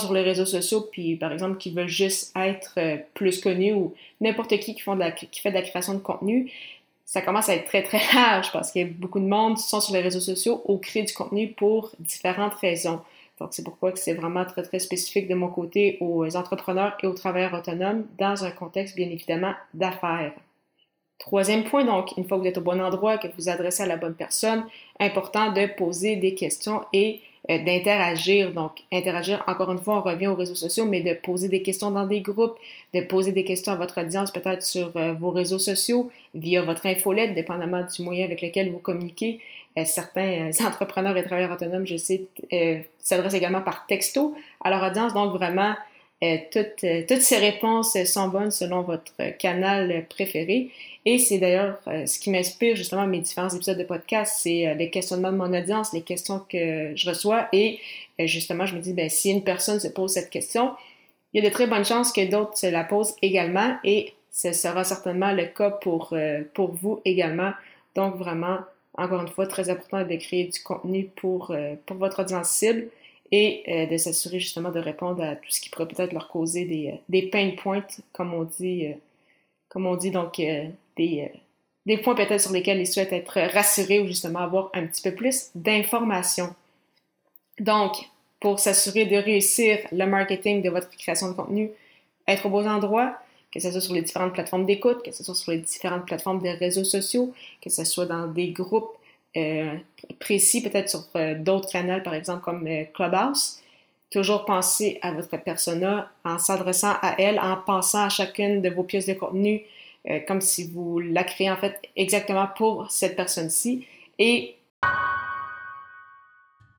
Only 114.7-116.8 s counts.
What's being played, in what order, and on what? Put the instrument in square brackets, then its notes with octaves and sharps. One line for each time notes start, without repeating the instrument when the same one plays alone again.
[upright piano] C#6 D#6 F#6 G6 A#6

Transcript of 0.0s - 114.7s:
sur les réseaux sociaux, puis par exemple qui veulent juste être euh, plus connus ou n'importe qui qui, fait de la création de contenu, ça commence à être très très large parce qu'il y a beaucoup de monde qui sont sur les réseaux sociaux ou créent du contenu pour différentes raisons. Donc c'est pourquoi c'est vraiment très très spécifique de mon côté aux entrepreneurs et aux travailleurs autonomes dans un contexte bien évidemment d'affaires. Troisième point, donc, une fois que vous êtes au bon endroit, que vous vous adressez à la bonne personne, important de poser des questions et euh, d'interagir. Donc, interagir, encore une fois, on revient aux réseaux sociaux, mais de poser des questions dans des groupes, de poser des questions à votre audience, peut-être sur euh, vos réseaux sociaux, via votre infolette, dépendamment du moyen avec lequel vous communiquez. Euh, certains entrepreneurs et travailleurs autonomes, je sais, s'adressent également par texto à leur audience. Donc, vraiment, toutes, toutes ces réponses sont bonnes selon votre canal préféré. Et c'est d'ailleurs euh, ce qui m'inspire justement mes différents épisodes de podcast, c'est euh, les questionnements de mon audience, les questions que je reçois. Et euh, justement, je me dis, ben, si une personne se pose cette question, il y a de très bonnes chances que d'autres se la posent également. Et ce sera certainement le cas pour, pour vous également. Donc vraiment, encore une fois, très important de créer du contenu pour, pour votre audience cible et de s'assurer justement de répondre à tout ce qui pourrait peut-être leur causer des, des pain points, comme on dit, comme on dit donc des, euh, des points peut-être sur lesquels ils souhaitent être rassurés ou justement avoir un petit peu plus d'informations. Donc, pour s'assurer de réussir le marketing de votre création de contenu, être au bon endroit, que ce soit sur les différentes plateformes d'écoute, que ce soit sur les différentes plateformes des réseaux sociaux, que ce soit dans des groupes euh, précis, peut-être sur euh, d'autres canaux, par exemple comme Clubhouse. Toujours penser à votre persona en s'adressant à elle, en pensant à chacune de vos pièces de contenu euh, comme si vous la créez en fait exactement pour cette personne-ci et